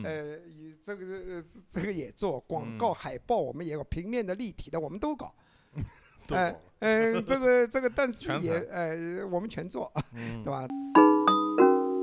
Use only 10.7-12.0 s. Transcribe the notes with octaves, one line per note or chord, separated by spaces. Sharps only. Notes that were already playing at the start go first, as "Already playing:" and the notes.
Already playing: C#4
D#4 G#4 B4 B5
D#6
C#4 F#4 A#4